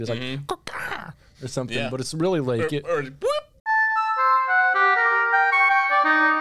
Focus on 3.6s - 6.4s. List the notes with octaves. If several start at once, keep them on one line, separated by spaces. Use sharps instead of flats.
A5
E6
C5
F#5
G4
A#4
G5
C#6
G5
D5
D#4